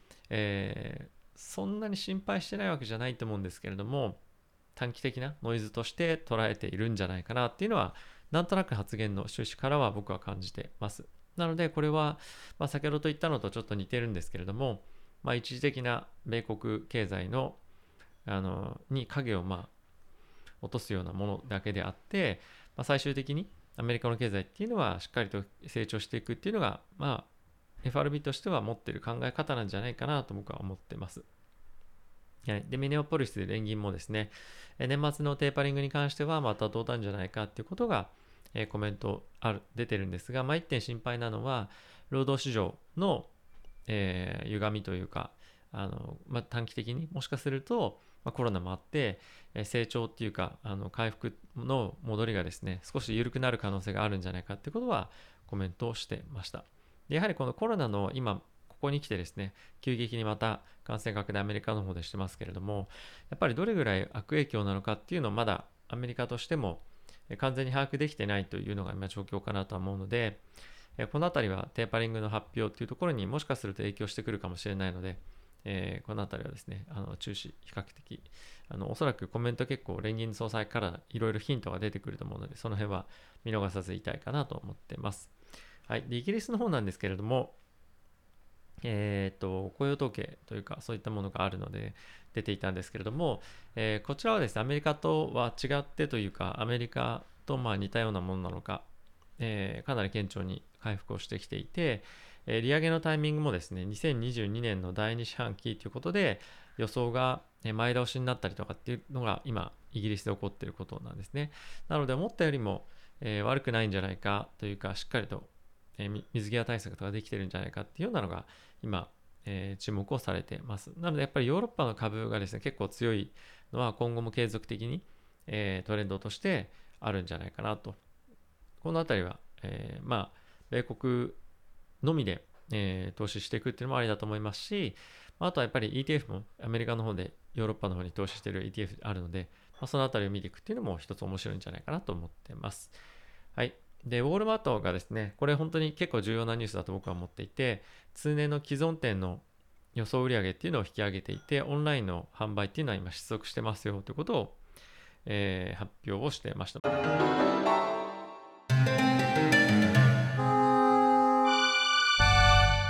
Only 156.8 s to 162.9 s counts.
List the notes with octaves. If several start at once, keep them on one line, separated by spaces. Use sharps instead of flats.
E2 C#3 D4
D#3
C4 D#4 F#4 A4 B4
G3 C#4 D#4 E4 G4 A4
E5 G5 A5 A#5 C6 C#6
C3
C4
C4
G4
D#3
D5
G#2
F#2
C3
C4 G#4
D6 F#6
D1 G1 D5 F#5 A5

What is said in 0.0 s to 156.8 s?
えー、そんなに心配してないわけじゃないと思うんですけれども、短期的なノイズとして捉えているんじゃないかなっていうのは、なんとなく発言の趣旨からは僕は感じてます。なので、これは、まあ、先ほどと言ったのとちょっと似てるんですけれども、まあ、一時的な米国経済の、あの、に影を、まあ、落とすようなものだけであって、まあ、最終的にアメリカの経済っていうのはしっかりと成長していくっていうのが、まあ、FRB としては持ってる考え方なんじゃないかなと僕は思ってます。はい。で、ミネオポリスで連銀もですね、年末のテーパリングに関してはまたどうなんじゃないかっていうことが、え、コメントある、出てるんですが、まあ、一点心配なのは、労働市場の、えー、歪みというか、あの、まあ、短期的にもしかすると、まあ、コロナもあって、え、成長っていうか、あの、回復の戻りがですね、少し緩くなる可能性があるんじゃないかってことはコメントをしてました。でやはりこのコロナの今、ここに来てですね、急激にまた感染拡大アメリカの方でしてますけれども、やっぱりどれぐらい悪影響なのかっていうのをまだアメリカとしても完全に把握できてないというのが今状況かなとは思うので、このあたりはテーパリングの発表っていうところにもしかすると影響してくるかもしれないので、えー、このあたりはですね、あの中止、比較的、あのおそらくコメント結構連銀総裁からいろいろヒントが出てくると思うので、その辺は見逃さず言いたいかなと思ってます。はい。で、イギリスの方なんですけれども、えっ、と、雇用統計というか、そういったものがあるので、出ていたんですけれども、えー、こちらはですね、アメリカとは違ってというか、アメリカとまあ似たようなものなのか、えー、かなり顕著に回復をしてきていて、え、利上げのタイミングもですね、2022年の第2四半期ということで、予想が前倒しになったりとかっていうのが今、イギリスで起こっていることなんですね。なので、思ったよりも、え、悪くないんじゃないかというか、しっかりとえー、水際対策とかできてるんじゃないかっていうようなのが今、えー、注目をされてます。なのでやっぱりヨーロッパの株がですね、結構強いのは今後も継続的に、えー、トレンドとしてあるんじゃないかなと。このあたりは、えー、まあ、米国のみで、えー、投資していくっていうのもありだと思いますし、あとはやっぱり ETF もアメリカの方でヨーロッパの方に投資している ETF あるので、まあ、そのあたりを見ていくっていうのも一つ面白いんじゃないかなと思ってます。はい。で、ウォールマートがですね、これ本当に結構重要なニュースだと僕は思っていて、通年の既存店の予想売上っていうのを引き上げていて、オンラインの販売っていうのは今失速してますよということを、えー、発表をしてました。